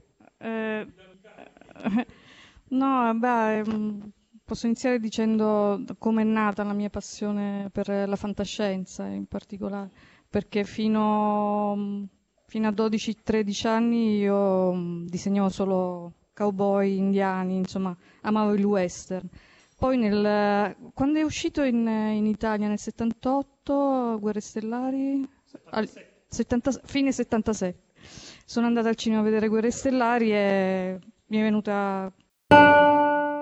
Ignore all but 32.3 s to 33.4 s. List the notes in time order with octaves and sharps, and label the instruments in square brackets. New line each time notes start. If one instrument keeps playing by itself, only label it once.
[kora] D4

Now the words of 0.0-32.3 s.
eh, no, beh, ehm, posso iniziare dicendo come è nata la mia passione per la fantascienza in particolare, perché fino, fino a 12-13 anni io disegnavo solo cowboy indiani, insomma, amavo il western. Poi nel, quando è uscito in, in, Italia? Nel 78, Guerre Stellari, al, 70, fine 77, sono andata al cinema a vedere Guerre Stellari e mi è venuta